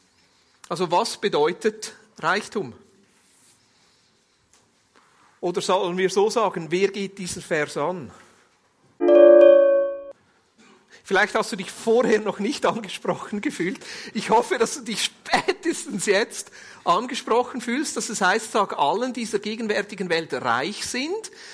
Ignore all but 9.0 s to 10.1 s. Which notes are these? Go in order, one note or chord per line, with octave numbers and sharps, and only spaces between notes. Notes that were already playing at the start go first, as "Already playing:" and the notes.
Already playing: D4 F4 A4
D5
C#5
C#5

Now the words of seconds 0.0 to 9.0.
Also was bedeutet Reichtum? Oder sollen wir so sagen, wer geht dieser Vers an?